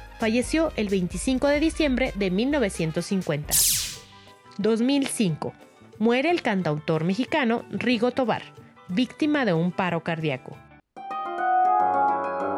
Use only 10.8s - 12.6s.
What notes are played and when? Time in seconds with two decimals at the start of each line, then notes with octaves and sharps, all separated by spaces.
10.96 G5
11.11 D#5
11.25 F4
11.38 F#5
11.65 G#4
11.80 F#2
11.94 C#4
12.08 E4
12.24 G#5
12.40 G2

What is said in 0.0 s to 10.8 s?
Falleció el 25 de diciembre de 1950. 2005. Muere el cantautor mexicano Rigo Tobar, víctima de un paro cardíaco.